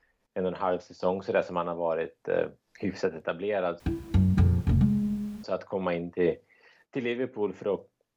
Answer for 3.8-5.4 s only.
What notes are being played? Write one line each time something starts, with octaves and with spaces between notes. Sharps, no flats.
E4
F#2
A#1 F2
F1 A#2
G#3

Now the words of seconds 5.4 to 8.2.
Så att komma in till, till Liverpool för att